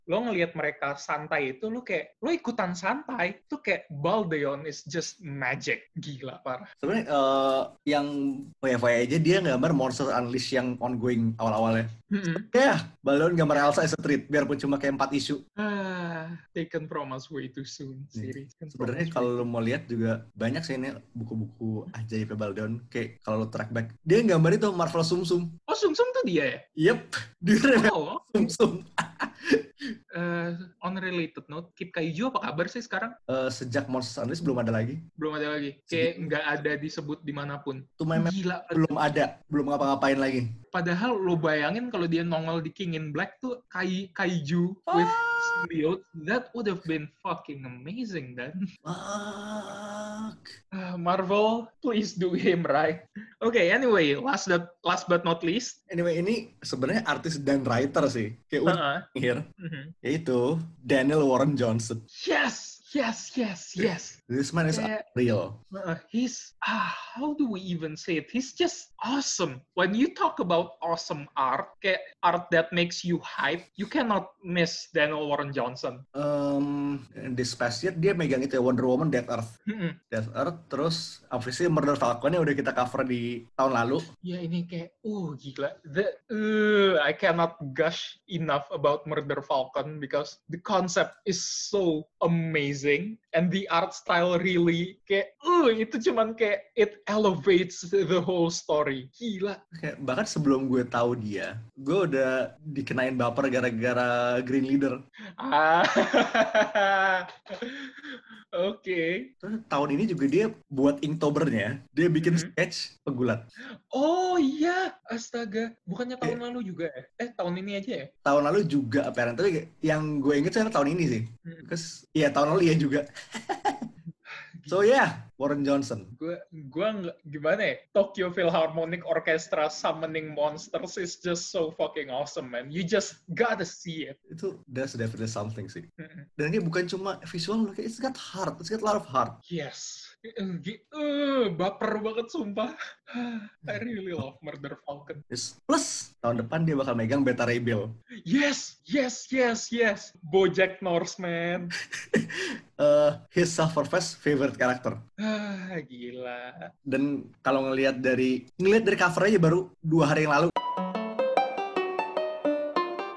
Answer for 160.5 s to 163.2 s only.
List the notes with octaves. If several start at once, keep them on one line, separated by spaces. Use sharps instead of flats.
B5
F#3
A3
C5
G5
G4
F#4
A5
D#5
D4
F4
G4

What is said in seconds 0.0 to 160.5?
Lo ngelihat mereka santai itu lo kayak lo ikutan santai itu kayak Baldeon is just magic gila parah Sebenarnya eh, yang FYI aja dia gambar Monster Unleashed yang ongoing awal-awalnya. Mm-mm. Ya, Balon gambar Elsa as a treat biarpun cuma kayak empat isu. Ah, taken from us way too soon Hmm. series. From Sebenarnya kalau lo mau lihat juga banyak sih ini buku-buku ajaib Baldeon. Kayak kalau lo track back, dia gambar itu Marvel Sum Sum. Oh, Sum Sum tuh dia ya? Yep, dia Oh, Sum Sum. Eh, on related note, Kip Kaiju apa kabar sih sekarang? Eh, sejak Monster Unleashed belum ada lagi. Belum ada lagi. Kayak nggak ada disebut di mana pun. Tuh meme Gila. belum ada, belum ngapa-ngapain lagi. Padahal lo bayangin kalau dia nongol di King in Black tuh kai, kaiju with symbiote, that would have been fucking amazing then. Fuck. Ah, Marvel, please do him right. Okay, anyway, last that last but not least, Anyway, ini sebenarnya artis dan writer sih. Kayak unik uh, here, mhm. yaitu Daniel Warren Johnson. yes, yes, yes, yes. This man is Kayak- real. Uh, he's ah, how do we even say it? He's just awesome. When you talk about awesome art, kayak art that makes you hype, you cannot miss Daniel Warren Johnson. Um, this past year dia megang itu ya, Wonder Woman, Death Earth. Mm-mm. Death Earth, terus obviously Murder Falcon yang udah kita cover di tahun lalu. Ya ini kayak, uh gila. The, uh, I cannot gush enough about Murder Falcon because the concept is so amazing and the art style really kayak, uh itu cuman kayak it elevates the whole story. Gila. Kayak, bahkan sebelum gue tahu dia, gue udah dikenain baper gara-gara Green Leader. Ah, oke. Terus tahun ini juga dia buat Inktobernya, dia bikin Mhm. sketch pegulat. Oh iya, astaga. Bukannya tahun lalu juga ya? Eh, tahun ini aja ya? Tahun lalu juga apparent, tapi yang gue inget sih tahun ini sih. Hmm. Terus, iya tahun lalu ya juga. So yeah, Warren Johnson. gue gue nggak gimana ya Tokyo Philharmonic Orchestra summoning monsters is just so fucking awesome man you just gotta see it Itu that's definitely something sih. Dan ini bukan cuma visual, it's got heart, it's got a lot of heart. yes Eh, baper banget sumpah I really love Murder Falcon Yes. Plus tahun depan dia bakal megang Beta Ray Bill. yes yes yes yes Bojack Norseman Eh, his Sufferfest favorite character. ah gila Dan kalau ngelihat dari ngelihat dari cover aja baru dua hari yang lalu